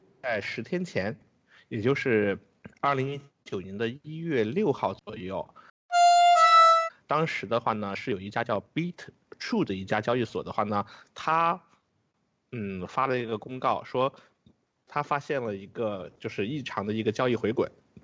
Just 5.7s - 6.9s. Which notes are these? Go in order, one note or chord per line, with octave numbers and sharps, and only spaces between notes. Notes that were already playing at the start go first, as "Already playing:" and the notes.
F5
E5